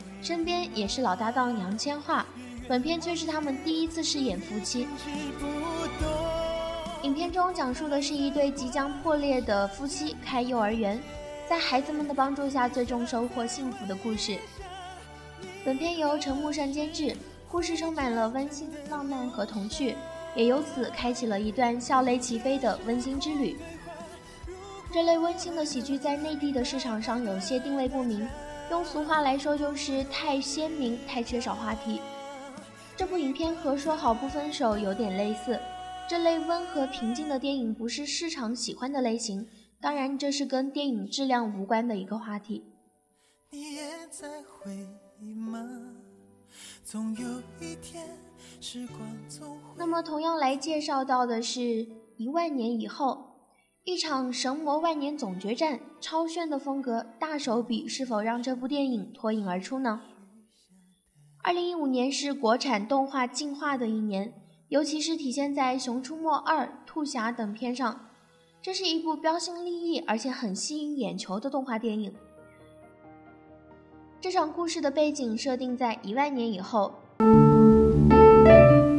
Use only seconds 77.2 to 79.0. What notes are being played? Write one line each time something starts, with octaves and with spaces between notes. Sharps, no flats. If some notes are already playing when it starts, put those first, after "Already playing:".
Already playing: A3 A4
D3
A3
D2
D2
C4 A4
D2
E5
C3 D5
D4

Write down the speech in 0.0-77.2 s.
身边也是老搭档杨千嬅，本片却是他们第一次饰演夫妻。影片中讲述的是一对即将破裂的夫妻开幼儿园，在孩子们的帮助下，最终收获幸福的故事。本片由陈木胜监制，故事充满了温馨、浪漫和童趣，也由此开启了一段笑泪齐飞的温馨之旅。这类温馨的喜剧在内地的市场上有些定位不明，用俗话来说就是太鲜明、太缺少话题。这部影片和《说好不分手》有点类似，这类温和平静的电影不是市场喜欢的类型，当然这是跟电影质量无关的一个话题。你也在回忆吗？总有一天时光那么同样来介绍到的是一万年以后，一场神魔万年总决战，超炫的风格，大手笔是否让这部电影脱颖而出呢？二零一五年是国产动画进化的一年，尤其是体现在《熊出没二》《兔侠》等片上，这是一部标新立异而且很吸引眼球的动画电影。这场故事的背景设定在一万年以后，